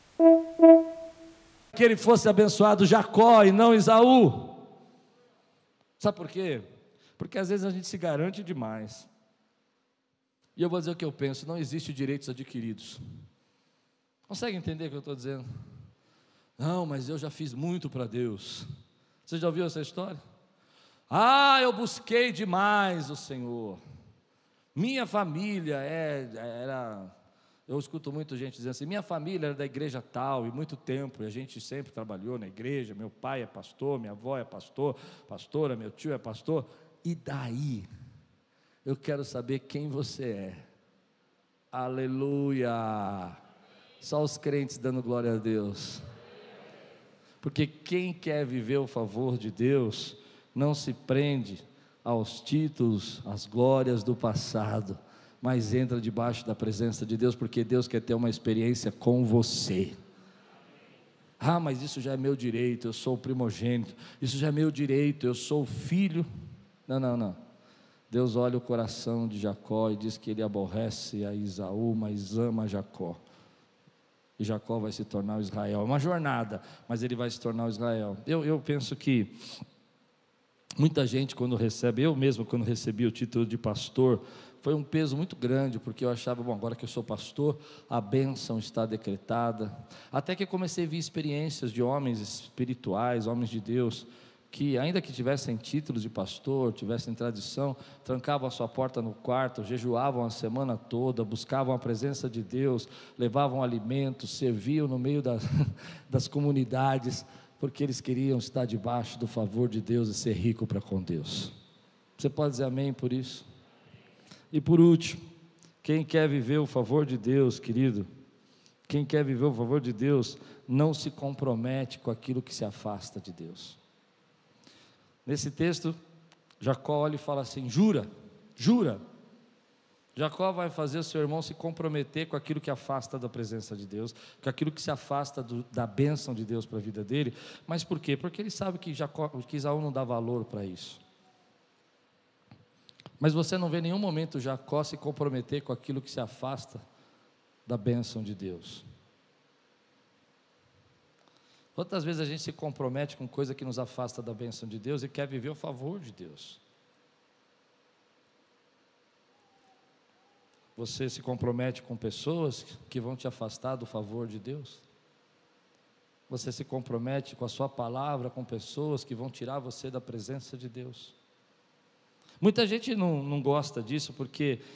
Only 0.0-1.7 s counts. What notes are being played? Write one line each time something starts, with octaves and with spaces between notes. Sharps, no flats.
E4
E4